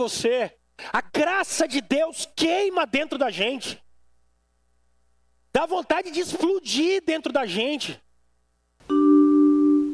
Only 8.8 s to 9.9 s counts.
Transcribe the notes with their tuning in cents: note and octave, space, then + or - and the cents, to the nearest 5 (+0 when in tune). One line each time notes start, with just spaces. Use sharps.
D4 +10 G4 -25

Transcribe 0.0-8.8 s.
você. A graça de Deus queima dentro da gente. Dá vontade de explodir dentro da gente.